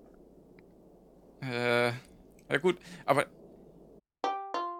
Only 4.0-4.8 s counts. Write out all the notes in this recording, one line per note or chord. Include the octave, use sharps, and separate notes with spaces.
G4
F4